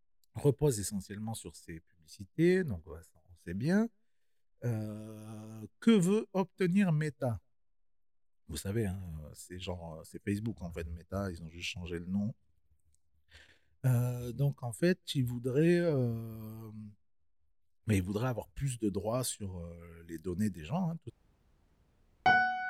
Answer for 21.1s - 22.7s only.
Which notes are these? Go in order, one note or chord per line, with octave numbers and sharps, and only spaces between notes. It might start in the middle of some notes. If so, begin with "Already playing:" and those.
F#5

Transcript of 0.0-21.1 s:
repose essentiellement sur ces publicités, donc on sait bien. Euh, que veut obtenir Meta? Vous savez, hein, c'est genre, c'est Facebook en fait, Meta, ils ont juste changé le nom. Euh, donc en fait, ils voudraient, euh, mais ils voudraient avoir plus de droits sur euh, les données des gens, hein, tout